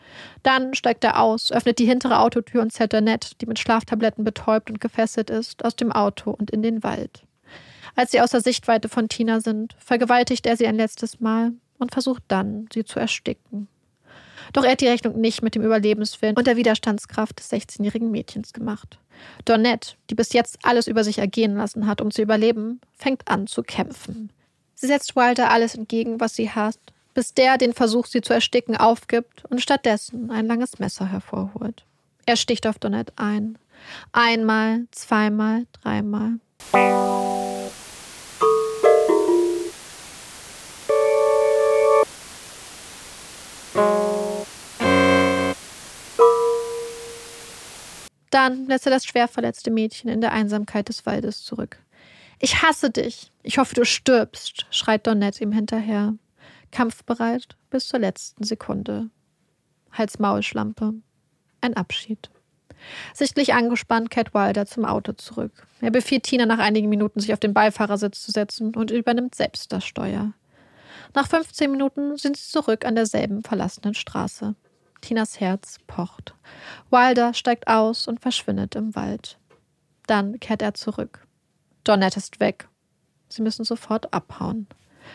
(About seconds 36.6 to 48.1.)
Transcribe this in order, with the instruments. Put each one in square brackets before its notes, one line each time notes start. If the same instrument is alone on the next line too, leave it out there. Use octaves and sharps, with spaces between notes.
[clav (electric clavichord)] G3 B3
[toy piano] A4 B5 C#6 D#6
G4 A4 A#4 D5 D#5 F5
E4 F#4 G#4
F4
[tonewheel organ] A4 C#5 D5
[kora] F#3 G#3
[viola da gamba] F#2 C5
[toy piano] A#4 F5 B5 D6